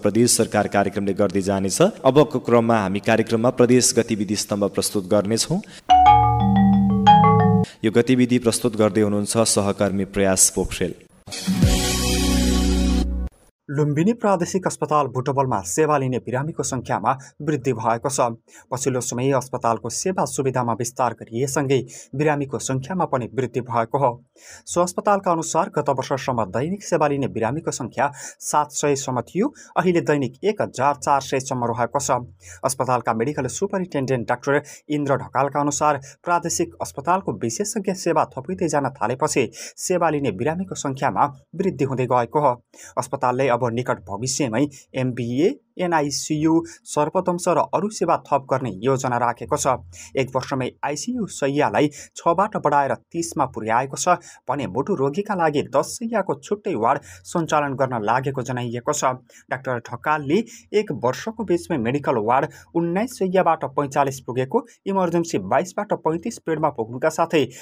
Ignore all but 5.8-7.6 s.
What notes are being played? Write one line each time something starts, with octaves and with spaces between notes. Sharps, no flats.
D2 F#5
A#2 G#5
A#2
G3
G3
G3
A2
E3 G#5
A2
F#3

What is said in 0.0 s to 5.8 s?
प्रदेश सरकार कार्यक्रमले गर्दै जानेछ। अबको क्रममा हामी कार्यक्रममा प्रदेश गतिविधि स्तम्भ प्रस्तुत गर्नेछौँ।